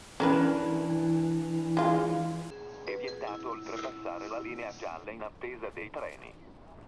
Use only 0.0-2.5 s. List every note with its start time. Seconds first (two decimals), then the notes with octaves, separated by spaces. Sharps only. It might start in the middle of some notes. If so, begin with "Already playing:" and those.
0.20 E3 C#4 D4 A#4 B4
1.77 G#3 F4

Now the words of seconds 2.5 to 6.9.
È vietato oltrepassare la linea gialla in attesa dei treni.